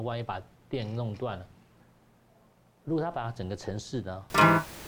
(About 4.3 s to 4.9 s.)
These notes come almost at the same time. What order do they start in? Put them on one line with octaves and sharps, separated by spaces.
G3 G#2 E3